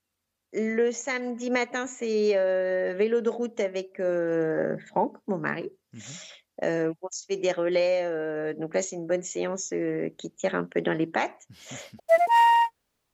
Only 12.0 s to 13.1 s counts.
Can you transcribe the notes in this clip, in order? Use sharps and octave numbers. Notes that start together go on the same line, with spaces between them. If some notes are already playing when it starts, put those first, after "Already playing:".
E5
F5
A#5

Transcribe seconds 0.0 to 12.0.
Le samedi matin, c'est euh, vélo de route avec euh, Franck, mon mari. Mhm. Euh, on se fait des relais. donc là, c'est une bonne séance qui tire un peu dans les pattes.